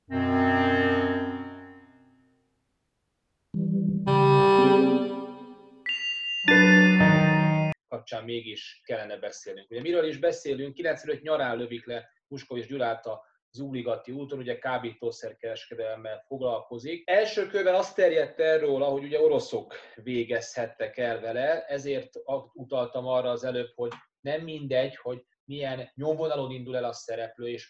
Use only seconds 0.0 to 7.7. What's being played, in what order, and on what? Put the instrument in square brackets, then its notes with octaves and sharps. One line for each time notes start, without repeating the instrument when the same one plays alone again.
[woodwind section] F#2 B2 C4
[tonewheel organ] E3 G3
[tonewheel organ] C#3 [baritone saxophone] G3
[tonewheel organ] B3 C4 G#4
[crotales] B6 F7
[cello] F#3 [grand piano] D4 B4 [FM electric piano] A6 [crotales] C7 D#7
[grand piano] D#3 D#4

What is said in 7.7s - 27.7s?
kapcsán mégis kellene beszélnünk. Ugye miről is beszélünk? 95 nyarán lövik le Muskovics Gyulát a Zúligati úton, ugye kábítószerkereskedelemmel foglalkozik. Első körben azt terjedt erről, ahogy ugye oroszok végezhettek el vele, ezért utaltam arra az előbb, hogy nem mindegy, hogy milyen nyomvonalon indul el a szereplő, és